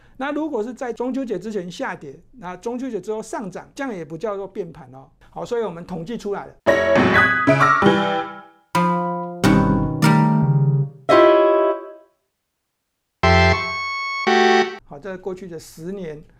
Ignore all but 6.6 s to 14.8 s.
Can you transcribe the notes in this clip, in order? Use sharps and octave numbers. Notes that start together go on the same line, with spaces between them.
F1 E4 C#5 A#6
G#1 E2 A2 C3 F#3
D#6 F#6 G#6 B6
C#3 E5 D7
C#6 D6 E6 F6 A#6
E3 G3
F3 B5
G1 B2 D#3 G3 C4 C#4 F#6
D#3 G3 A3 A#4 D5
C#3
E4 F4 G4 C#5 D#5 E5
F2 G4 A4 E5 C6
C#6
A3 F#4 G4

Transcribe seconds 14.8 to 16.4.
好，在过去的十年，